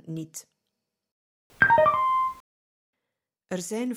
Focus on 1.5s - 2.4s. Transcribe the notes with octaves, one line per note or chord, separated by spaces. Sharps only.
G6
A#5
D#5
D6
C6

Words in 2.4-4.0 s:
Er zijn